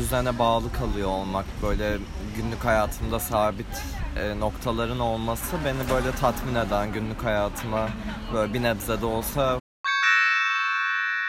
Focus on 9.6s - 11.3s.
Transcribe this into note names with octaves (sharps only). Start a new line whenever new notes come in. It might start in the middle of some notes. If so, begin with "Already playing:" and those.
C#6 G6 G#6 C#7
E6 F#6 A6 A#6 D7 E7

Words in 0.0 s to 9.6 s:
düzene bağlı kalıyor olmak, böyle günlük hayatımda sabit e, noktaların olması beni böyle tatmin eden, günlük hayatıma böyle bir nebze de olsa